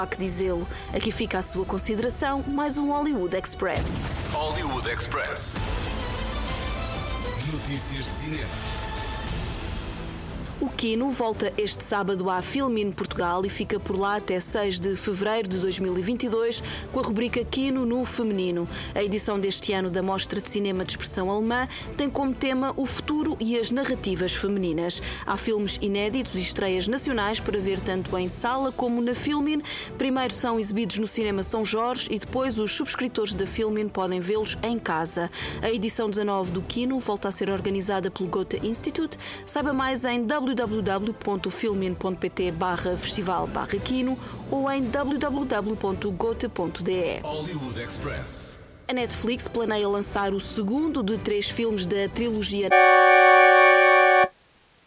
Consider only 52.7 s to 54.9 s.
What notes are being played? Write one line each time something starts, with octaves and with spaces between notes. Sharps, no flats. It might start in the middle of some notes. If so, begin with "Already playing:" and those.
F#4 C#5 D5 F#5 G5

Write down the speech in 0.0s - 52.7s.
há que dizê-lo. Aqui fica a sua consideração, mais um Hollywood Express. Hollywood Express. Notícias de cinema. O Kino volta este sábado à Filmin Portugal e fica por lá até 6 de fevereiro de 2022 com a rubrica Kino no Feminino. A edição deste ano da Mostra de Cinema de Expressão Alemã tem como tema o futuro e as narrativas femininas. Há filmes inéditos e estreias nacionais para ver tanto em sala como na Filmin. Primeiro são exibidos no Cinema São Jorge e depois os subscritores da Filmin podem vê-los em casa. A edição 19 do Kino volta a ser organizada pelo Goethe Institute. Saiba mais em www www.filmin.pt barra festival barra quino ou em www.gote.de. Hollywood Express. A Netflix planeia lançar o segundo de três filmes da trilogia